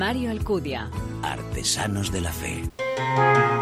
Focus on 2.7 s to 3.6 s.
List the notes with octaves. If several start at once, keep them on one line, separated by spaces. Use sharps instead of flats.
C4
C3
F3 G#4
A#2